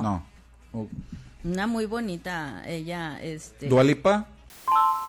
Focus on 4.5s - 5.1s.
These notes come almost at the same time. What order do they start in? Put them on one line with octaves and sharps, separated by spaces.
C6 A5 E6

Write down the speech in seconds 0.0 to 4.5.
No. Oh, Una muy bonita, ella, este, Dua Lipa?